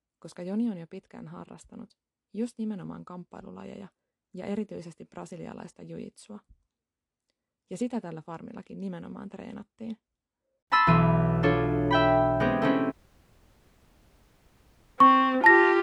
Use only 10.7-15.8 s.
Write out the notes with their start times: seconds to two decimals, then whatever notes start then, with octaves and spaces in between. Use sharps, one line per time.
10.72 A5 B5 C6 E6 A6 D#7
10.87 B1 E3 D#7
11.43 D4 F4 A4 C#5
11.91 E5 G5 B5
12.40 G#3 B3 C4 G4 G#4
12.62 A3 C4 C#4 E4
15.00 C4 C#6
15.44 F4 G4 A5 A#6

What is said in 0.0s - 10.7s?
koska Joni on jo pitkään harrastanut just nimenomaan kamppailulajeja ja erityisesti brasilialaista jujitsua. Ja sitä tällä farmillakin nimenomaan treenattiin.